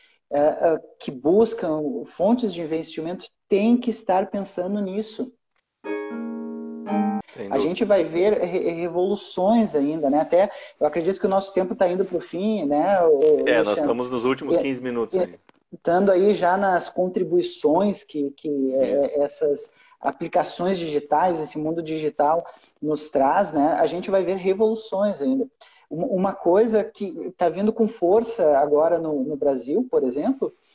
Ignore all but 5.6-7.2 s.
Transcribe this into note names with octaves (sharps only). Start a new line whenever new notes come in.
D#4 G#4 C#5
A#3
G#3 A3 D#4 G5